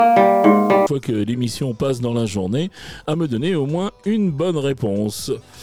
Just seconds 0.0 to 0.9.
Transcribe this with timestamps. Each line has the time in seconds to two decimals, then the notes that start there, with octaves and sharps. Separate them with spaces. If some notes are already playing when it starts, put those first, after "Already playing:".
Already playing: A#3
0.16 G3
0.44 G#2
0.70 G3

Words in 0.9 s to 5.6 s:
fois que l'émission passe dans la journée à me donner au moins une bonne réponse.